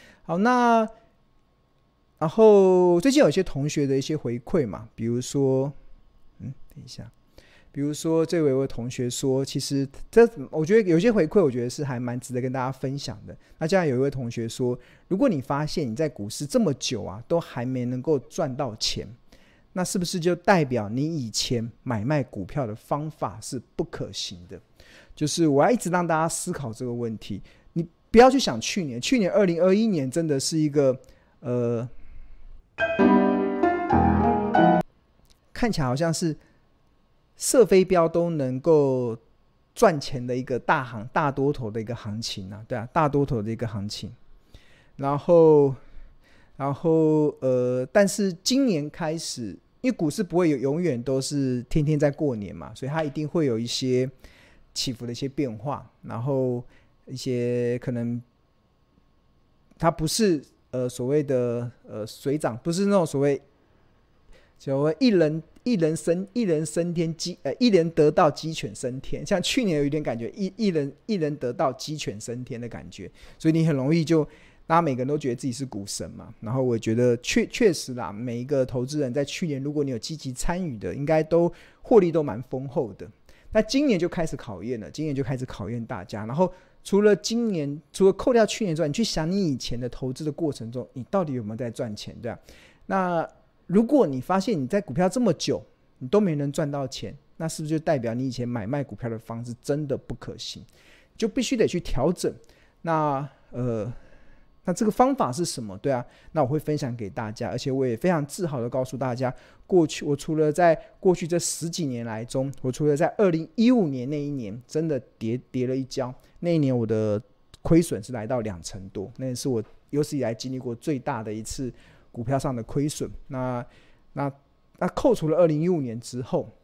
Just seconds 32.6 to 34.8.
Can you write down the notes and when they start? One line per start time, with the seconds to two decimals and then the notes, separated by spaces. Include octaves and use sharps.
32.78 E5 G6 D#7
32.99 G3 B3 D4 D#4
33.63 F4
33.90 E1 E2 A#3 G5 G#5
34.20 G#3 A#3
34.54 F3 G#3 E4 D#5 F#5 F#6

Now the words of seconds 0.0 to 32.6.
好，那然后最近有些同学的一些回馈嘛，比如说，嗯，等一下。比如说，这位位同学说，其实这我觉得有些回馈，我觉得是还蛮值得跟大家分享的。那这样有一位同学说，如果你发现你在股市这么久啊，都还没能够赚到钱，那是不是就代表你以前买卖股票的方法是不可行的？就是我要一直让大家思考这个问题。你不要去想去年，去年二零二一年真的是一个呃，